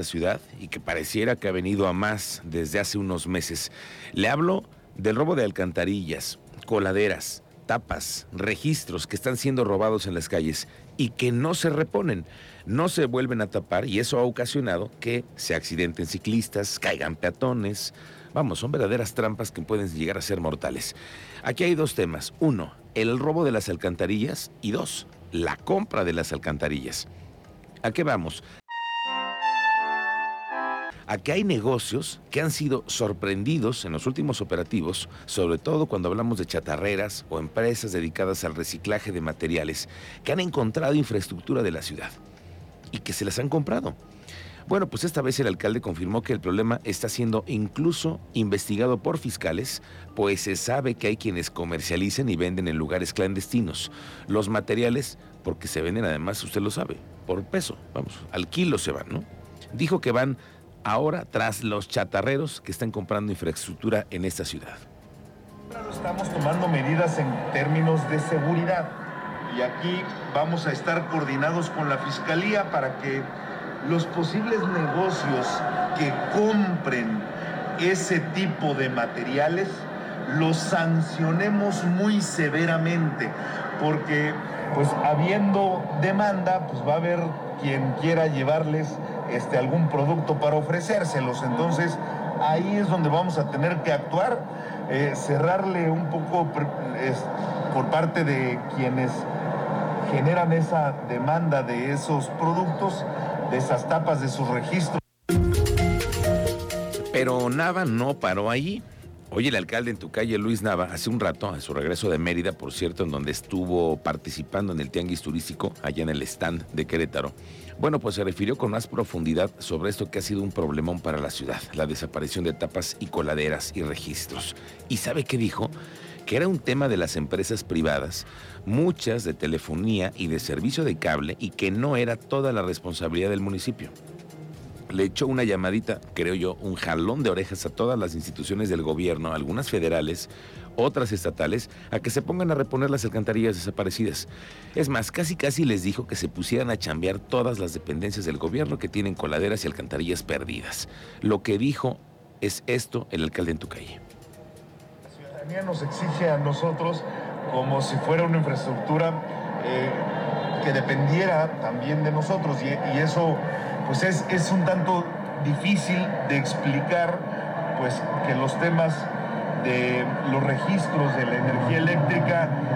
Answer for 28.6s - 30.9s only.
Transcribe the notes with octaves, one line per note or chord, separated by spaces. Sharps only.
A#5
G3 C4 F4
A5
A3 D4 F#4 A5
C4 E4 G4 G#5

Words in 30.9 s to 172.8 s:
A que hay negocios que han sido sorprendidos en los últimos operativos, sobre todo cuando hablamos de chatarreras o empresas dedicadas al reciclaje de materiales, que han encontrado infraestructura de la ciudad y que se las han comprado. Bueno, pues esta vez el alcalde confirmó que el problema está siendo incluso investigado por fiscales, pues se sabe que hay quienes comercializan y venden en lugares clandestinos los materiales, porque se venden además, usted lo sabe, por peso, vamos, al kilo se van, ¿no? Dijo que van ahora tras los chatarreros que están comprando infraestructura en esta ciudad. Estamos tomando medidas en términos de seguridad y aquí vamos a estar coordinados con la Fiscalía para que los posibles negocios que compren ese tipo de materiales los sancionemos muy severamente, porque pues habiendo demanda, pues va a haber quien quiera llevarles este, algún producto para ofrecérselos. Entonces, ahí es donde vamos a tener que actuar, eh, cerrarle un poco por parte de quienes generan esa demanda de esos productos, de esas tapas de sus registros. Pero Nava no paró allí. Hoy el alcalde en tu calle, Luis Nava, hace un rato, a su regreso de Mérida, por cierto, en donde estuvo participando en el tianguis turístico, allá en el stand de Querétaro, bueno, pues se refirió con más profundidad sobre esto que ha sido un problemón para la ciudad, la desaparición de tapas y coladeras y registros. ¿Y sabe qué dijo? que era un tema de las empresas privadas, muchas de telefonía y de servicio de cable, y que no era toda la responsabilidad del municipio. Le echó una llamadita, creo yo, un jalón de orejas a todas las instituciones del gobierno, algunas federales, otras estatales, a que se pongan a reponer las alcantarillas desaparecidas. Es más, casi casi les dijo que se pusieran a chambear todas las dependencias del gobierno que tienen coladeras y alcantarillas perdidas. Lo que dijo es esto el alcalde en tu calle nos exige a nosotros como si fuera una infraestructura eh, que dependiera también de nosotros y, eso pues es, es, un tanto difícil de explicar pues que los temas de los registros de la energía eléctrica